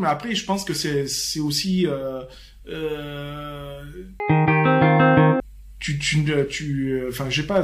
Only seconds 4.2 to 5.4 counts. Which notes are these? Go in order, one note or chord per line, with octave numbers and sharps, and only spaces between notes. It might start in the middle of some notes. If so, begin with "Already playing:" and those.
Already playing: G#4
D#3
D#3 G4
C4
D#3 F4
C4
D#3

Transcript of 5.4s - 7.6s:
tu tu tu. euh, Enfin, je sais pas.